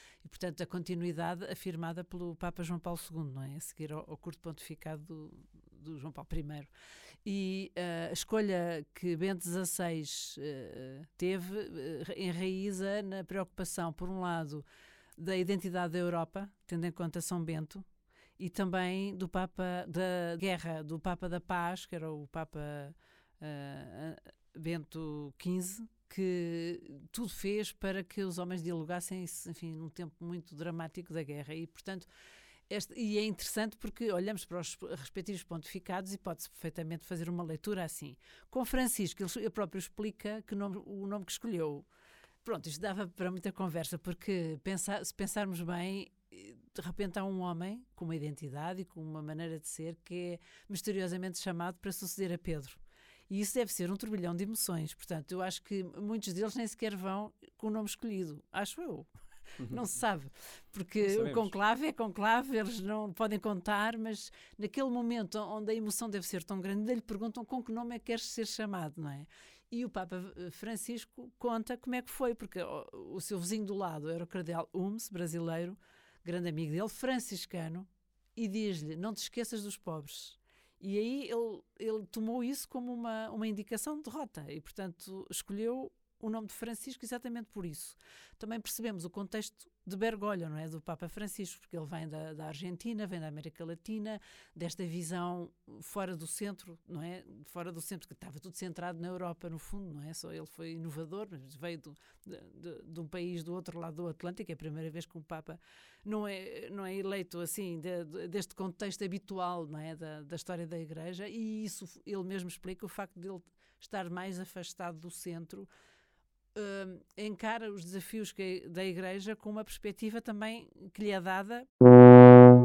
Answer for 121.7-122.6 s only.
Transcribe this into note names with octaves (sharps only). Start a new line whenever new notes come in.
B2